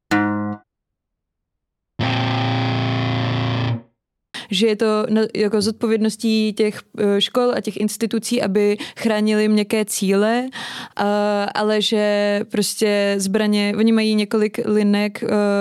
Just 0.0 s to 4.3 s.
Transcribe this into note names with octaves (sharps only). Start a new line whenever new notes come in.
G#2
A#2 C4